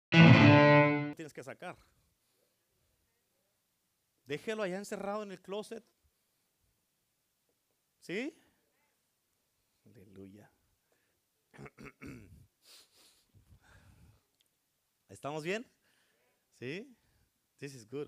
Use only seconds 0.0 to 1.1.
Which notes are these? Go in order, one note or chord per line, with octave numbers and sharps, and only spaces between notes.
E3
A2
C3
A2
D3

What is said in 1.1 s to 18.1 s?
tienes que sacar. Déjelo allá encerrado en el closet ¿Sí? Aleluya. ¿Estamos bien? ¿Sí? This is good.